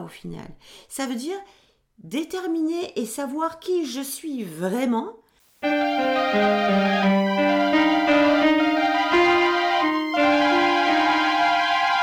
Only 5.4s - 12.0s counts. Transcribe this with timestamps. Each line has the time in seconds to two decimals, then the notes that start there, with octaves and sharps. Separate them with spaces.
5.63 D4 G5
5.81 F5
5.98 C4 F5
6.15 D#5
6.32 G#3 D#5
6.50 F5
6.67 G3 G5
6.85 G#5
7.02 G3 B5
7.26 G5
7.37 D4
7.49 F5
7.71 D#4 G5
7.89 F5
8.07 D4 D#5
8.24 D5
8.41 D#4 D#5
8.60 F5
8.77 G5
8.94 B5
9.12 F4 C6
9.81 D#4
10.14 D4 F5
10.23 G5
10.32 G#5
10.41 B5
10.51 F4 C6
10.86 D#4 C6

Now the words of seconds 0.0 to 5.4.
au final? Ça veut dire déterminer et savoir qui je suis vraiment